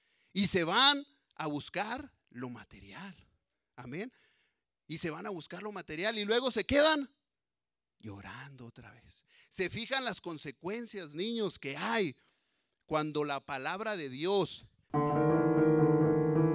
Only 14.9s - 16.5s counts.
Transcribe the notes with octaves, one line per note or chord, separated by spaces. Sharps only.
D3
D3
D#3
E3
D#3
D#3
D3
E3
D#3
E3